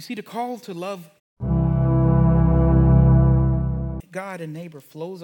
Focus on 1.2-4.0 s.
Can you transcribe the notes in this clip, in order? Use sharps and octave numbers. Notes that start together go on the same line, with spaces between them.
C2 E3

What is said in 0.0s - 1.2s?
see, the call to love